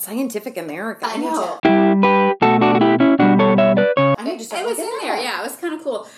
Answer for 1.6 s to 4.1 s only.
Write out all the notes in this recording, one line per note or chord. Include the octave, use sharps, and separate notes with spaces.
A2 G3 E4 G4
G4 B4
B2 A3 F#4 A4
D4 F#4
F#4
E4 G4
C#4 E4
B2 G3 D4 F#4
A4 C#5
C#5 E5
B4 D5
C#3 C#5